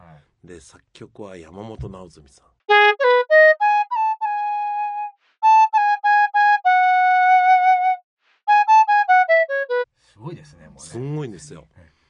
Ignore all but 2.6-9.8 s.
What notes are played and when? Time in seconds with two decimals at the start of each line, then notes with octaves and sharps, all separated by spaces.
2.68 G#4
2.99 C#5
3.03 B4
3.29 D#5
3.60 G#5
3.90 B5
3.95 A5
4.20 A5
4.25 G#5
5.42 A5
5.73 A5
5.77 G#5
6.03 G#5
6.34 G#5
6.64 F#5
8.47 G#5
8.67 A5
8.87 G#5
9.08 F#5
9.28 E5
9.48 C#5
9.68 B4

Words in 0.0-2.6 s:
はい。で作曲は山本直純さん。